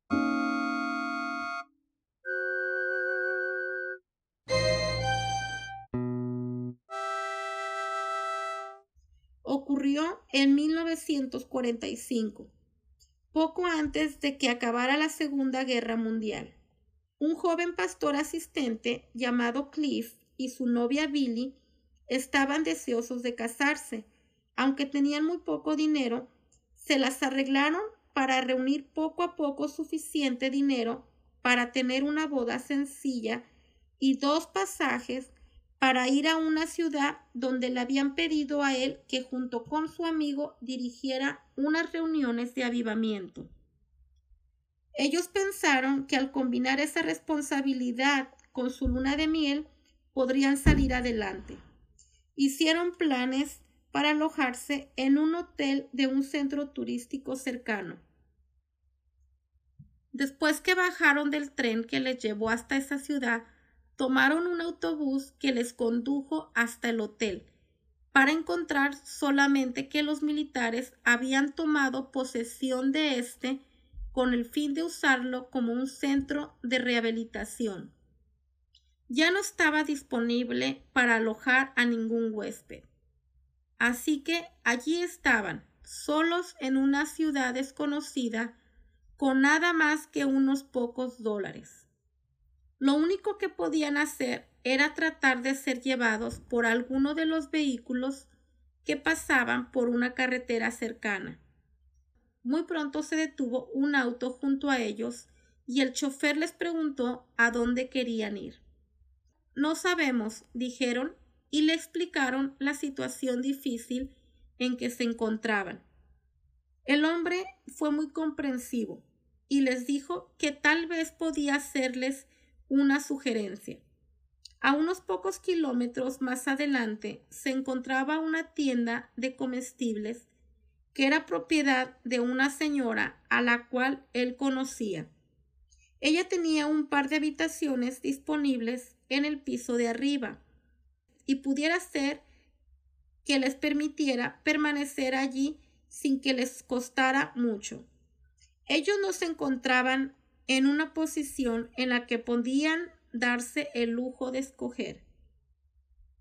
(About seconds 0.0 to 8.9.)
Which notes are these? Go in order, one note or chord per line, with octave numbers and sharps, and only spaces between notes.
A#3 C#4 D#4 F5 C#6 D#6
F#4 C5 F#6 G6
A#1 E3 C5 D#5 C7
G5 G6
B2
G4 E5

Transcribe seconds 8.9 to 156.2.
Ocurrió en 1945, poco antes de que acabara la Segunda Guerra Mundial. Un joven pastor asistente llamado Cliff y su novia Billy estaban deseosos de casarse. Aunque tenían muy poco dinero, se las arreglaron para reunir poco a poco suficiente dinero para tener una boda sencilla y dos pasajes para ir a una ciudad donde le habían pedido a él que junto con su amigo dirigiera unas reuniones de avivamiento. Ellos pensaron que al combinar esa responsabilidad con su luna de miel podrían salir adelante hicieron planes para alojarse en un hotel de un centro turístico cercano. Después que bajaron del tren que les llevó hasta esa ciudad, tomaron un autobús que les condujo hasta el hotel, para encontrar solamente que los militares habían tomado posesión de este con el fin de usarlo como un centro de rehabilitación ya no estaba disponible para alojar a ningún huésped. Así que allí estaban, solos en una ciudad desconocida, con nada más que unos pocos dólares. Lo único que podían hacer era tratar de ser llevados por alguno de los vehículos que pasaban por una carretera cercana. Muy pronto se detuvo un auto junto a ellos y el chofer les preguntó a dónde querían ir. No sabemos, dijeron, y le explicaron la situación difícil en que se encontraban. El hombre fue muy comprensivo y les dijo que tal vez podía hacerles una sugerencia. A unos pocos kilómetros más adelante se encontraba una tienda de comestibles que era propiedad de una señora a la cual él conocía. Ella tenía un par de habitaciones disponibles en el piso de arriba y pudiera ser que les permitiera permanecer allí sin que les costara mucho. Ellos no se encontraban en una posición en la que podían darse el lujo de escoger.